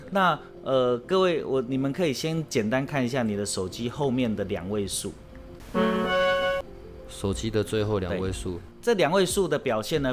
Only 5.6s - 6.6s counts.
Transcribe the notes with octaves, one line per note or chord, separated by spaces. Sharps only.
F#3 A3
C#5 F#5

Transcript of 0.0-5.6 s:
那呃，各位，我你们可以先简单看一下你的手机后面的两位数，